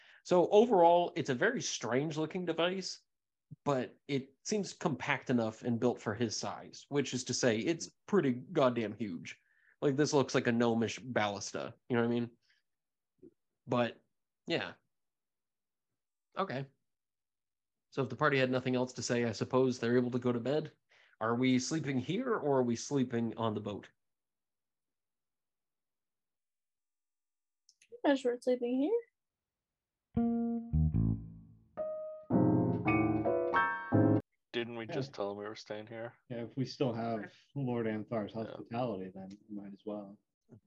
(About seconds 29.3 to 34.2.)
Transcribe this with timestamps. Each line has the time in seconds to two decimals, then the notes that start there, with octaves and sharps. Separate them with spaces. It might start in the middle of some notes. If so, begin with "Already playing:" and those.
30.17 A#3
30.73 D#2
30.94 A1
31.77 D#5
32.30 B1 G#2 C3 F3
32.85 D#2 A2 F#5 D6 C#7 D#7
33.25 F4 B4 C#5 E5
33.53 A#5 C#6 E6 G6 A6
33.92 A1 D#3 G#3 C4